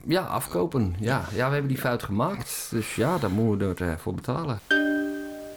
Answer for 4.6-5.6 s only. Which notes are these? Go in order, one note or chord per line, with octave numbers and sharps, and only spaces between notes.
D4 G4 D#5 G6